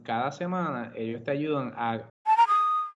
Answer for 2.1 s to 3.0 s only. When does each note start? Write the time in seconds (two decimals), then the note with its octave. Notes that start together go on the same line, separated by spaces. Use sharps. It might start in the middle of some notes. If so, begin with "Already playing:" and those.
2.27 A5
2.37 A#5
2.48 D#6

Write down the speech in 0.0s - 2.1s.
cada semana, ellos te ayudan a